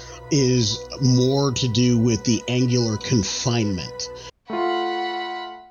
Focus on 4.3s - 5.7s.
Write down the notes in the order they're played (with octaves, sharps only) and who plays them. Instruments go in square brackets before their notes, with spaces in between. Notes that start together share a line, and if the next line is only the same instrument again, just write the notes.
[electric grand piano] A3 F4 [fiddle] F#5 B5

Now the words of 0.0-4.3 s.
is more to do with the annular confinement